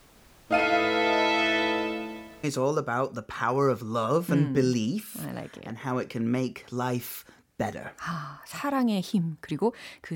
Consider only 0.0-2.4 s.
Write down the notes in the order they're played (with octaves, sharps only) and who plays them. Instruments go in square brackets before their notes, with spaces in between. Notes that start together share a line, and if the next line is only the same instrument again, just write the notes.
[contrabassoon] A2 [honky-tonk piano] D#4 F5 D#7 [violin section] A4 B4 E5